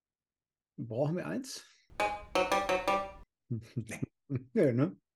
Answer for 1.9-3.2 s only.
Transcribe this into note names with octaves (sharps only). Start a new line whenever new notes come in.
G#3
F#3
G3
F#3
G3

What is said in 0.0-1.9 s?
Brauchen wir eins?